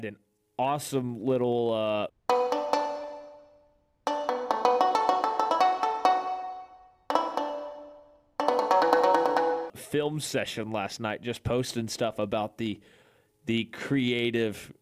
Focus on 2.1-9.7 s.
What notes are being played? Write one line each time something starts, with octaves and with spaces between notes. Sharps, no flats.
B3
D4
D4
D4
B3
A3
B3
F#4
A4
F#4
A4
A4
E4
F#4
A4
F#4
D4
E4
D4
D4
B3
A3
F#3
E3
E3
F#3
E3
D3
E3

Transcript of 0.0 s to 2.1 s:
an awesome little uh,